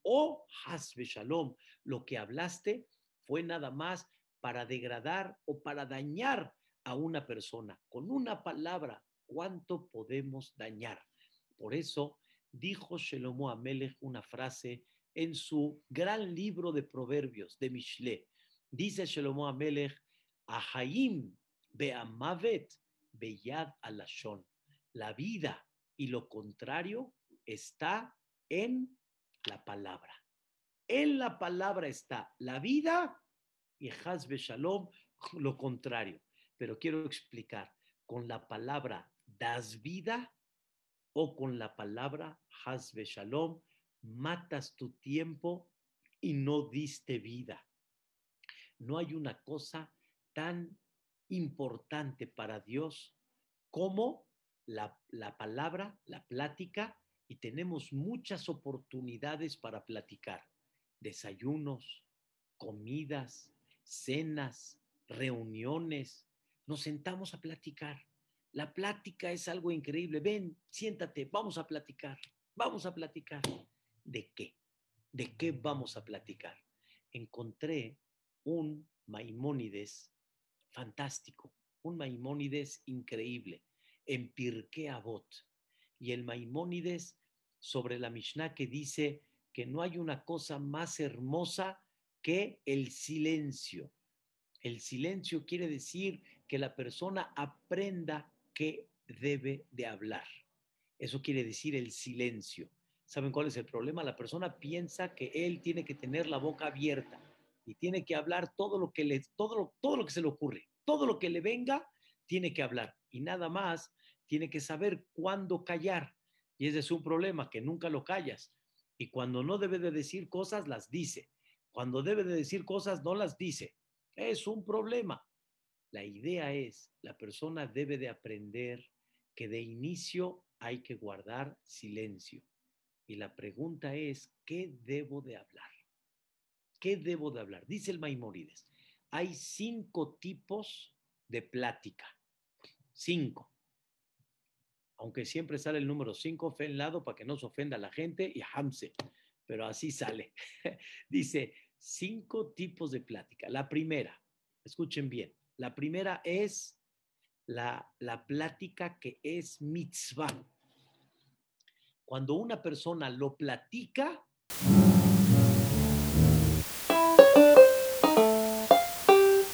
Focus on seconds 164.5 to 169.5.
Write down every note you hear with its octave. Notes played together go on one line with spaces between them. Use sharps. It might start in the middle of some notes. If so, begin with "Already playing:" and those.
F#2 A2 D3 F3 G3
G2 A#2 C#3
D2
A1 D#2
E4
C#5
D4
C5
D#4
A3
F5
G4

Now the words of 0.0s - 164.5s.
O Hasbe Shalom, lo que hablaste fue nada más para degradar o para dañar a una persona. Con una palabra, ¿cuánto podemos dañar? Por eso dijo Shelomo Amelech una frase en su gran libro de proverbios de Mishle. Dice Shelomo Amelech, Ahaim be'amavet beyad alashon. La vida y lo contrario está en la palabra. En la palabra está la vida y Hazbe Shalom, lo contrario. Pero quiero explicar, con la palabra das vida o con la palabra Hazbe Shalom, matas tu tiempo y no diste vida. No hay una cosa tan importante para Dios como la, la palabra, la plática, y tenemos muchas oportunidades para platicar. Desayunos, comidas, cenas, reuniones, nos sentamos a platicar. La plática es algo increíble. Ven, siéntate, vamos a platicar, vamos a platicar. ¿De qué? ¿De qué vamos a platicar? Encontré un Maimónides fantástico, un Maimónides increíble en Pirkei Avot. Y el Maimónides sobre la Mishnah que dice que no hay una cosa más hermosa que el silencio. El silencio quiere decir que la persona aprenda que debe de hablar. Eso quiere decir el silencio. ¿Saben cuál es el problema? La persona piensa que él tiene que tener la boca abierta y tiene que hablar todo lo que le, todo lo, todo lo que se le ocurre, todo lo que le venga, tiene que hablar y nada más tiene que saber cuándo callar. Y ese es un problema, que nunca lo callas. Y cuando no debe de decir cosas, las dice. Cuando debe de decir cosas, no las dice. Es un problema. La idea es, la persona debe de aprender que de inicio hay que guardar silencio. Y la pregunta es, ¿qué debo de hablar? ¿Qué debo de hablar? Dice el Maimónides, hay cinco tipos de plática. Cinco. Aunque siempre sale el número cinco, fe en lado para que no se ofenda a la gente y hamse, pero así sale. Dice, cinco tipos de plática. La primera, escuchen bien, la primera es la, la plática que es mitzvah. Cuando una persona lo platica,